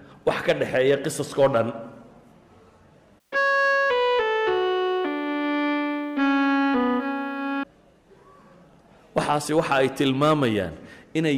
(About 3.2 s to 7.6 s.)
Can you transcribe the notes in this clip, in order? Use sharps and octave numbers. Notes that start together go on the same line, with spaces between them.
C#5
B4
A4
F#4
D4
C#4
B3
C#4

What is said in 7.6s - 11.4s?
Waxaasi waxa ay tilmaamayaan inay